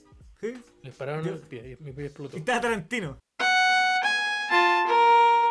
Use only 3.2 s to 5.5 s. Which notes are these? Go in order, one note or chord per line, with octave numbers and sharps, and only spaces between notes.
F#5
G#5
F4 A5
A#4